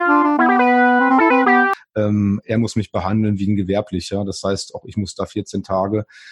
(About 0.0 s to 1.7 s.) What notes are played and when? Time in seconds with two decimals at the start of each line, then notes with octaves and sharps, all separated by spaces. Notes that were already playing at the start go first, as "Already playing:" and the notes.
Already playing: F4
0.09 D4
0.24 D4
0.38 B3 E4
0.49 G4
0.59 B4
1.00 C4
1.10 C4
1.18 E4 A4
1.30 C4 B4
1.46 B3 G4